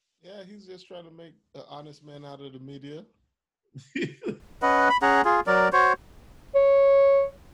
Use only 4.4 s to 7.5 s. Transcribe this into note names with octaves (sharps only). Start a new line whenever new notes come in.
C#4 B4 D#5 F#5
B5
C#4 G#4 F#5 A#5
F4 G#4
F#3 A#4 D5
F#4 C5 C#5
C#5